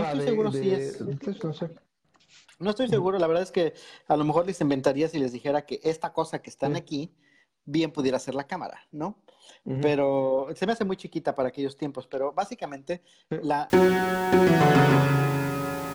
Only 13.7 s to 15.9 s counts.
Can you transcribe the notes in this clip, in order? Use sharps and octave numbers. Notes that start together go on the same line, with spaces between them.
F#3
F#3
E3
D3
C#3
C#3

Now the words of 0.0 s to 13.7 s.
estoy seguro si es... No estoy seguro, la verdad es que a lo mejor les inventaría si les dijera que esta cosa que están aquí bien pudiera ser la cámara, ¿no? Pero se me hace muy chiquita para aquellos tiempos, pero básicamente la,